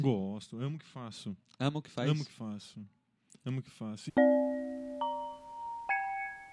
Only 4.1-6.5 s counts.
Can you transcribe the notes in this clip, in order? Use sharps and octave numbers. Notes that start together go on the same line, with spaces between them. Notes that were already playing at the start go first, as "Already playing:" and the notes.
C4 D5
A#5
G5 G#6 C#7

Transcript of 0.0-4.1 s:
Gosto, amo o que faço. Ama o que faz? Amo o que faço. Amo o que faço.